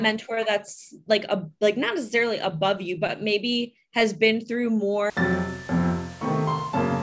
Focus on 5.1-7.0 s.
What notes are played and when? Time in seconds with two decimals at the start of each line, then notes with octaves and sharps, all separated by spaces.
5.17 F2 C3 F#3 A6
5.69 F2 C3 F3
6.21 C3 D#3 A3 C#6
6.47 C6
6.73 F#2 C#3 F#3 A#3 A5